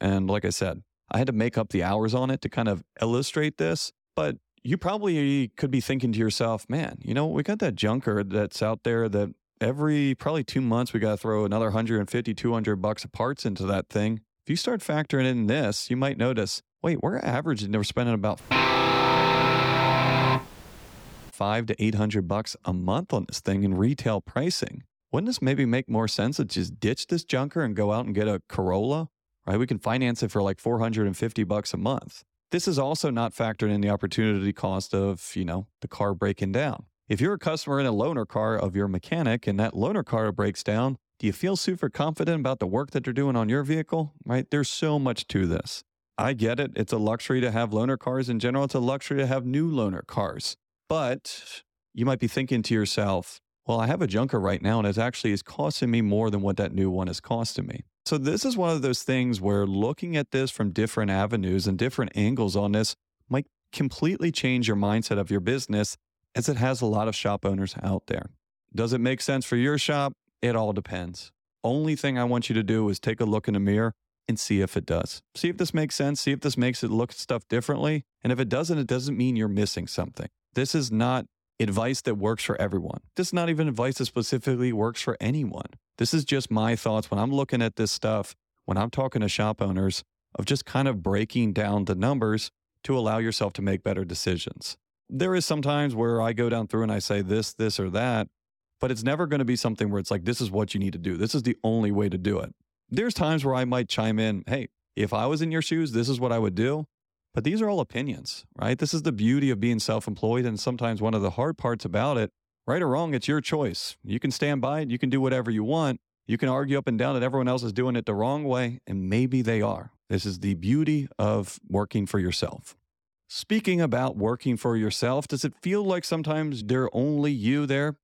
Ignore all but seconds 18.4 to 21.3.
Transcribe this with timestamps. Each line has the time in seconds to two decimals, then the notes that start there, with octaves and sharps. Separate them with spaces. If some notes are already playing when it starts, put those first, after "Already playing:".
18.52 C3 E3